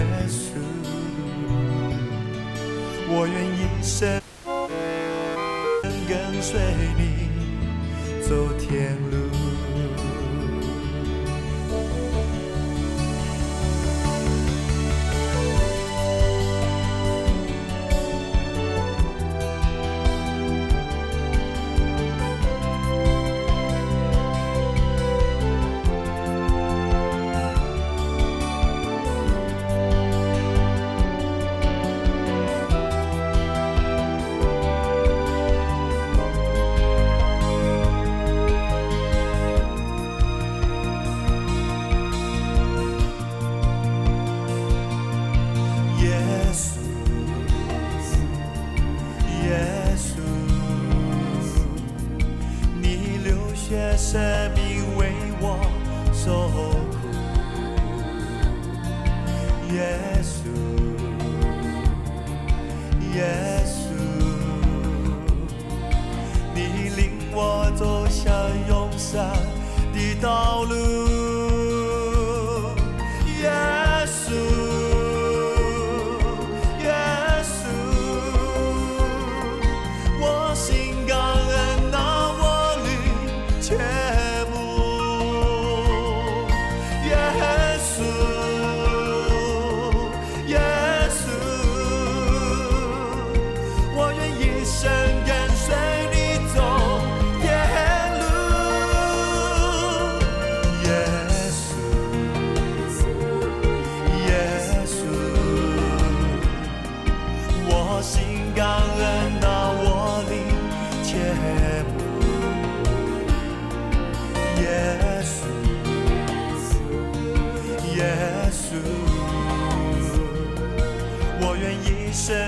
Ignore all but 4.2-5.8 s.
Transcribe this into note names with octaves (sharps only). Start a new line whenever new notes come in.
C#4 F4 F5
D3 E3 A3
G4 C6 D#6
A#4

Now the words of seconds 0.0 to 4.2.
稣，我愿一生